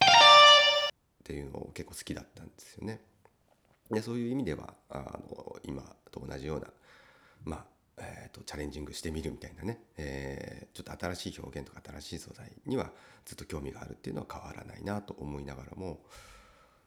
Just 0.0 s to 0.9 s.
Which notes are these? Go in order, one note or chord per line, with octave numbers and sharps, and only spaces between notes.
G5
F5
A#5
D5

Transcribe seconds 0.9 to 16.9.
ていうのを結構好きだったんですよね。でそういう意味ではあの今と同じような、まえー、とチャレンジングしてみるみたいなね、えーちょっと新しい表現とか新しい素材にはずっと興味があるっていうのは変わらないなと思いながらも。